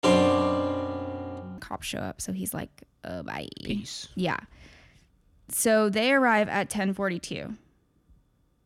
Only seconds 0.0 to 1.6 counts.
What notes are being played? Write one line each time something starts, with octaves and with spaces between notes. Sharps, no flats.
F#2 B2 C4 D4 D5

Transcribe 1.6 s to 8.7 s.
cops show up. So he's like, oh, bye. Peace. Yeah. So they arrive at 1042.